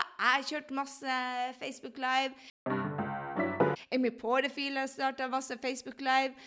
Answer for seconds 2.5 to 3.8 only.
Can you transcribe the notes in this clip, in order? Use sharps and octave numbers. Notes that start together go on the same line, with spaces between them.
G2 C3
D3
C#2
G1 F#3 D4 E4 B6
D3 F#3 F4 G#4 A#4 B4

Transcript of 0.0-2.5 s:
Jeg har kjørt masse Facebook Live.